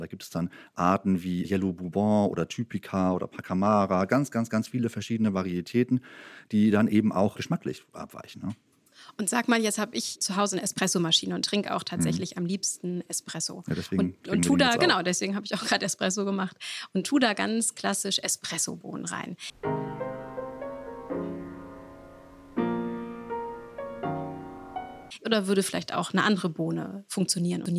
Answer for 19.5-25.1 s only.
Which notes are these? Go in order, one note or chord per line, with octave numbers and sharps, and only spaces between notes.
C3 D#3 G#3 A#4
C5
C5
C#5
A#4
F#2 F3 G#3 C5
A#2 F3 A#3
A#4
C#5
F#2 D#3 F#3 F5
F#5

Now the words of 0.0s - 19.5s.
Da gibt es dann Arten wie Yellow Bourbon oder Typica oder Pacamara. Ganz, ganz, ganz viele verschiedene Varietäten, die dann eben auch geschmacklich abweichen. Ne? Und sag mal, jetzt habe ich zu Hause eine Espressomaschine und trinke auch tatsächlich mhm. am liebsten Espresso. Ja, deswegen und, und tu da, genau, deswegen habe ich auch gerade Espresso gemacht und tu da ganz klassisch Espresso-Bohnen rein.